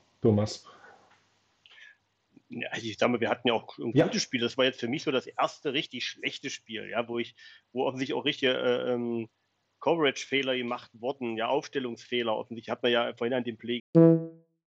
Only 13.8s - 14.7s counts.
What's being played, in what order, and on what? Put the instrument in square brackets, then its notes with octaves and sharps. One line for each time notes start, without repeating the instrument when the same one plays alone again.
[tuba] E3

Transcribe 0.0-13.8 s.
Thomas? Ja, ich sag mal, wir hatten ja auch ein Ja. gutes Spiel. Das war jetzt für mich so das erste richtig schlechte Spiel, ja, wo ich, wo offensichtlich auch richtige äh, ähm, Coverage-Fehler gemacht wurden, ja, Aufstellungsfehler. Offensichtlich hat man ja vorhin an dem Play